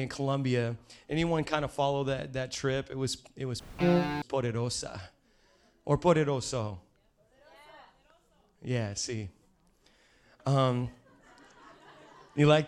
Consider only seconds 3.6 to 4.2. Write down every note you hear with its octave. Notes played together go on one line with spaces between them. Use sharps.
D3 F3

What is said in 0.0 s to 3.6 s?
in Colombia. Anyone kind of follow that, that trip? It was, it was